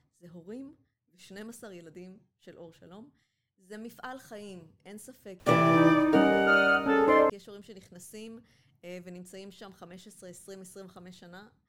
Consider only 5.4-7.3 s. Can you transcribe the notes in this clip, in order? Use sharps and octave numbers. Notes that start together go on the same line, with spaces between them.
C3 E3 D5
D#4
G3 C#4 A#4 D#5 F#5
D5 D#6 F6
C#4 G#4 A4
D#4 A4 C5 D5 C6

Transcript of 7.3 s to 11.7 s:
יש הורים שנכנסים אה, ונמצאים שם 15, 20, 25 שנה.